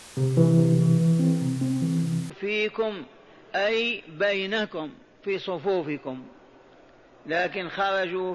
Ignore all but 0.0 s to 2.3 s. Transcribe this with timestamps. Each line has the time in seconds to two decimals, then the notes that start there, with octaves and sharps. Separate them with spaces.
0.17 C3
0.37 E3
0.58 C3
0.79 E3
1.00 E3
1.19 C4
1.41 C3
1.61 C4
1.82 E3
2.02 C3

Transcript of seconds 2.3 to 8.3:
فيكم أي بينكم في صفوفكم. لكن خرجوا